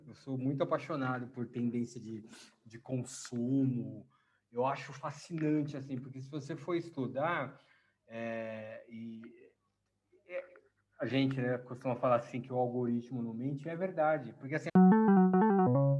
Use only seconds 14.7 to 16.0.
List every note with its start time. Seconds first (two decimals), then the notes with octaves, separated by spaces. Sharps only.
14.75 F#3
14.92 A3
15.08 G3
15.17 F#3
15.33 F#3
15.41 A3
15.50 G3
15.59 F#3
15.67 B2
15.75 C#3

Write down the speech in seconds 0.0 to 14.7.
Eu sou muito apaixonado por tendência de, de consumo. Eu acho fascinante, assim, porque se você for estudar, é, e é, a gente né, costuma falar assim que o algoritmo não mente, é verdade, porque assim,